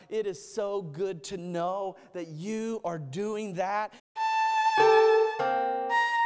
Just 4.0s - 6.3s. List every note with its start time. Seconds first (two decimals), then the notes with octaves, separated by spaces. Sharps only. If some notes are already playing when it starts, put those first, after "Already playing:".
4.18 A5
4.77 G4 A4 A#4
5.39 A#3 C4
5.91 A#5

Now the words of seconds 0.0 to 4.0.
It is so good to know that you are doing that.